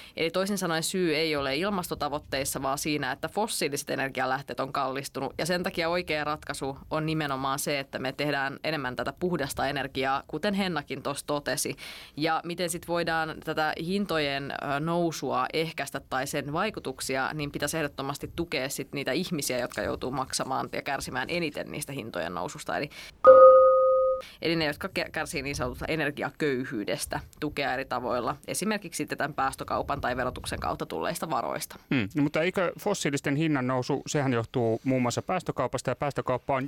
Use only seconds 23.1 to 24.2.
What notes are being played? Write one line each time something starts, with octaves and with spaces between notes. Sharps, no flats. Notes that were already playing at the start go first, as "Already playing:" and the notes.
C5 D#6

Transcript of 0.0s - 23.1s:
Eli toisin sanoen syy ei ole ilmastotavoitteissa, vaan siinä, että fossiiliset energialähteet on kallistunut. Ja sen takia oikea ratkaisu on nimenomaan se, että me tehdään enemmän tätä puhdasta energiaa, kuten Hennakin tuossa totesi. Ja miten sitten voidaan tätä hintojen nousua ehkäistä tai sen vaikutuksia, niin pitäisi ehdottomasti tukea sit niitä ihmisiä, jotka joutuu maksamaan ja kärsimään eniten niistä hintojen noususta Eli,